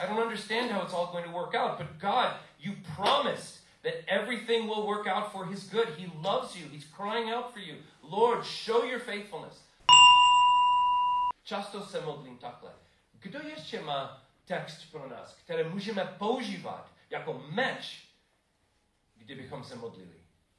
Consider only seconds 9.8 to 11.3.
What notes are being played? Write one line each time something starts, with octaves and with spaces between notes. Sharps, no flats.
B5 F7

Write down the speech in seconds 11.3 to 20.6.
Často se modlím takhle. Kdo ještě má text pro nás, který můžeme používat jako meč, kdybychom se modlili?